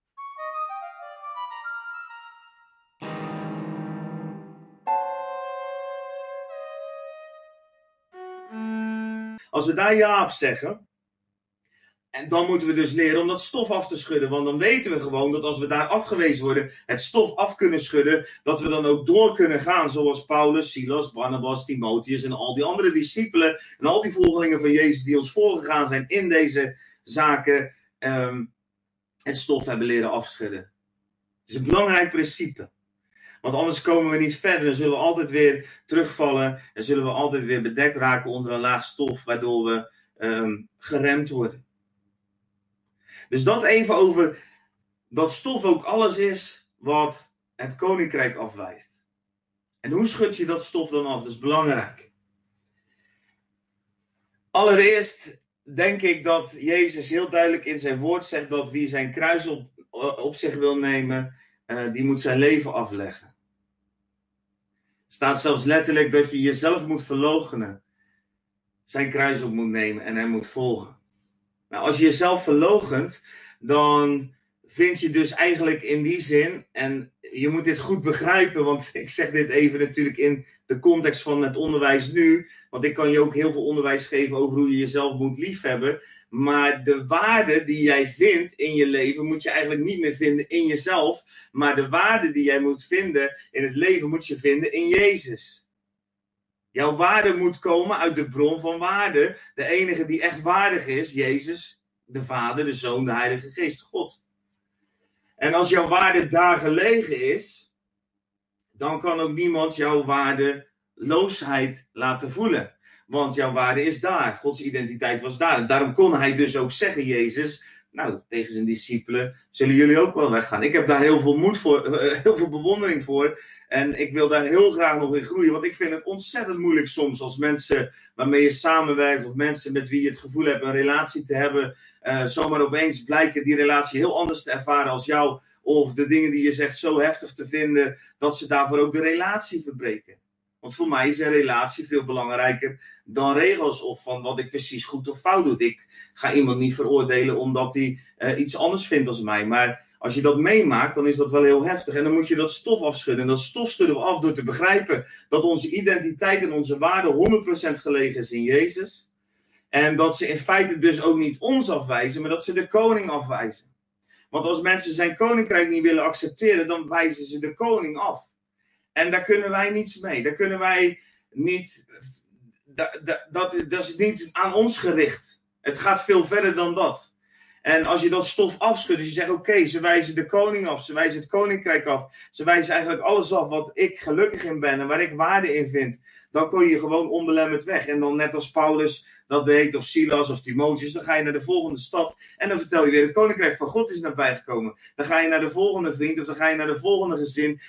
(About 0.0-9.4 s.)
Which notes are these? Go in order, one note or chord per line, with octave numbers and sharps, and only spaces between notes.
C#6
D#5
D#6
G5
F5
D5
D6
B5
A#5
F6
E6
A#5
D#3 E3 G3 G#3 C4 D#4
C5 C#5 F#5 A5
D#5
F#4
A3